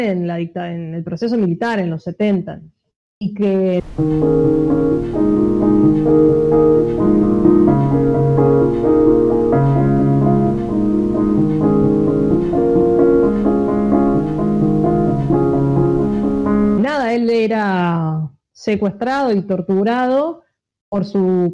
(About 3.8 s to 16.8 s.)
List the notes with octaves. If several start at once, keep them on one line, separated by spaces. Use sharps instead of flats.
D#3
A#3 C#4 G#4
D#3
A#3 C#4 G#4
A#2
G#3 D#4 G#4
A#2
G#3 D#4 G#4
D#3
A#3 D#4 G#4
D#3
A#3 D#4 G#4
A#2
F3 G#3 D#4
A#2
F3 G#3 D#4
C#3
A#3 C#4 G#4
C#3
A#3 C#4 G#4
A#2
A#3 D#4 G#4
A#2
A#3 D#4 G#4
C#3
G#3 C#4 F4
C#3
G#3 C#4 F4
A#2
G#3 D#4
A#2
G#3 D#4
D#3
G#3 C#4 G#4
D#3
G#3 C#4 G#4
F3
A#3 C#4 F4
F3
A#3 C#4 F4
G#3
C#4 F4 G#4
G#3
C#4 F4 G#4
D#3
G#3 F4
D#3
G#3 F4
C#3
F3 C#4 G#4
C#3
F3 C#4 G#4
G#3
C#4 G#4
G#3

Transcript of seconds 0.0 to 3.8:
en, la dicta- en el proceso militar, en los 70, y que